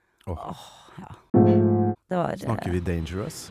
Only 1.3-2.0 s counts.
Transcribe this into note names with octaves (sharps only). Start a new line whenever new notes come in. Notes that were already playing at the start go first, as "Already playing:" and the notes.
G#2 F3 A3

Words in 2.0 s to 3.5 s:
Det var eh, Snakker vi Dangerous?